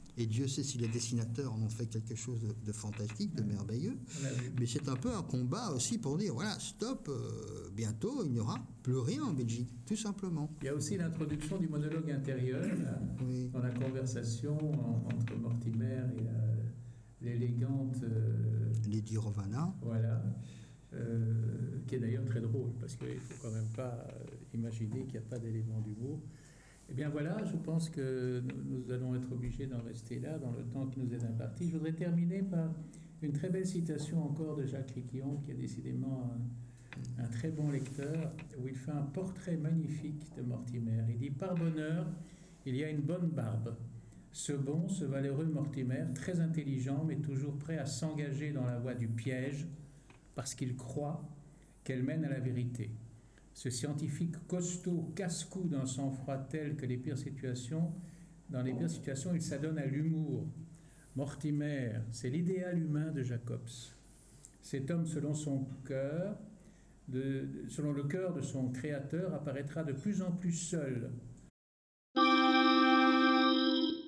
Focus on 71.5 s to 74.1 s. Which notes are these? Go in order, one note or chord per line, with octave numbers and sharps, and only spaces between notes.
C4 D#4 E4 G5 D6